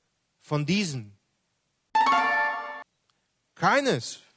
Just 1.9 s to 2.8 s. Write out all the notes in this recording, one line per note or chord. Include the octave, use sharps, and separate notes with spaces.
A5
A#5
C#6
F5
D5